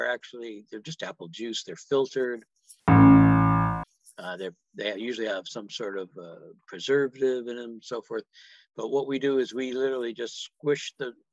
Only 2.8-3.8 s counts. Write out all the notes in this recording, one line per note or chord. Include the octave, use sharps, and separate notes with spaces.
A1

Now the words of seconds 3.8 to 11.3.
uh, they they usually have some sort of uh, preservative in them so forth. But what we do is we literally just squish the